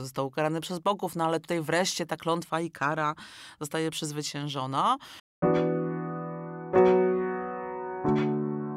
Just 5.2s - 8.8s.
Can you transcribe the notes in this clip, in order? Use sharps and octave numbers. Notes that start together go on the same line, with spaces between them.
E3 B3 D4 F#4
F#3 B3 F#4
D3 A3 F#4